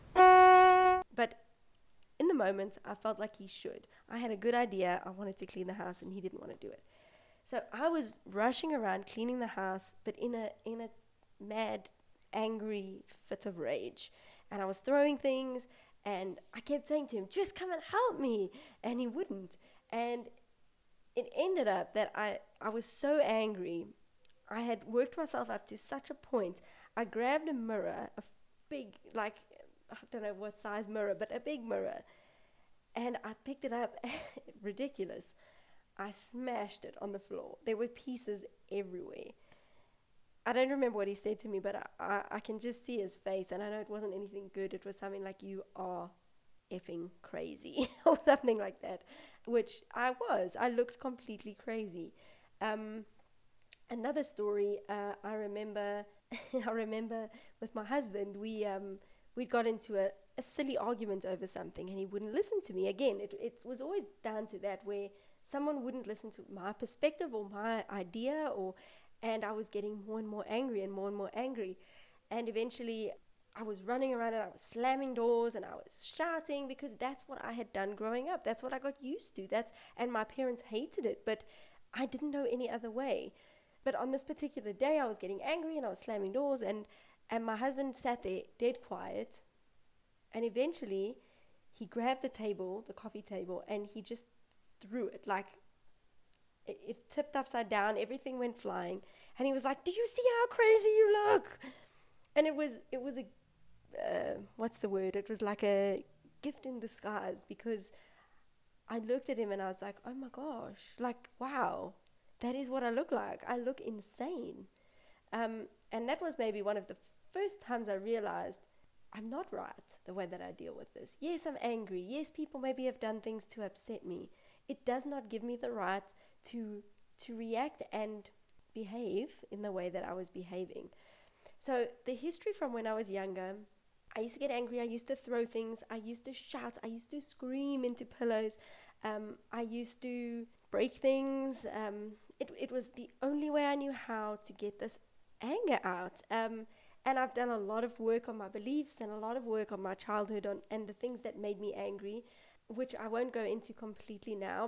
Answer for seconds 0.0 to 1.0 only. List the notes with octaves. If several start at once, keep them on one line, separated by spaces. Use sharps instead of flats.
F#4